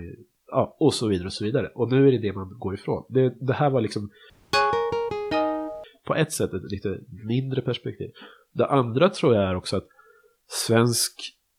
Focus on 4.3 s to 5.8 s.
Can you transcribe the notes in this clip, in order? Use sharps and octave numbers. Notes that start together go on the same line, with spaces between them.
G#4 C#5 G#5 C#6 F#6
A#4
A#4
G#4
D#4 A#4 D#5 G#5 D#6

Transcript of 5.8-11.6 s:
på ett sätt ett lite mindre perspektiv. Det andra tror jag är också att svensk